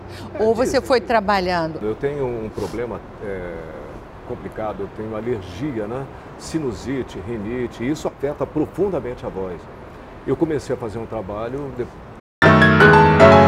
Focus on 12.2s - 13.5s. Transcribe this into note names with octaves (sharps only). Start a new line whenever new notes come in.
F#2 D#3 A3 A6
G#6
E2 D#3 G#3 F#6
A5
F#2 C#3 F#3 A3 E5
G#5